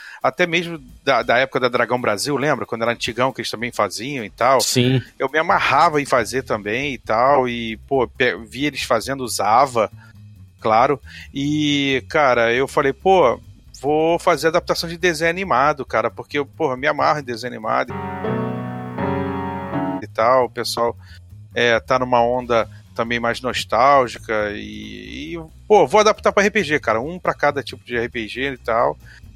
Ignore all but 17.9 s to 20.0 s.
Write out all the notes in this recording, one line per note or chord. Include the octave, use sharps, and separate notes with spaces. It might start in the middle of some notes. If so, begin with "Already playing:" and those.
Already playing: F#2 C#3 G3
B2 F#3 A3
F#2 C#3 G3
D3 F#3 C#4 E4